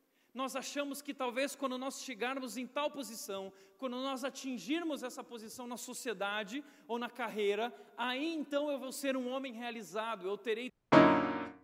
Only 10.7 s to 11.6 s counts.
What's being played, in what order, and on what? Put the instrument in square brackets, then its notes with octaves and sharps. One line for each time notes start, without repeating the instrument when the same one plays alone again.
[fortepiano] F#2 A#2 D3 C#4 D#4 E4